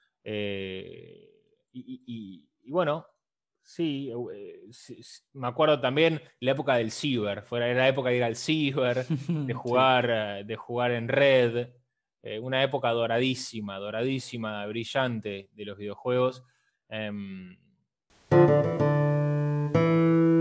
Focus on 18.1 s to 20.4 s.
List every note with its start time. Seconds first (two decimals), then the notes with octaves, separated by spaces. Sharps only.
18.31 D3 F3
18.48 D3
18.64 E3
18.80 D3
19.74 E3